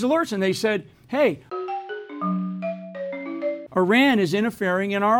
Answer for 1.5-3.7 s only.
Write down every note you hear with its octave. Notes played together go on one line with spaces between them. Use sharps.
F#4
G5
G#4
D4
F#3
E5
C#5
C#4
E4
D5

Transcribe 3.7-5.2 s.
Iran is interfering in our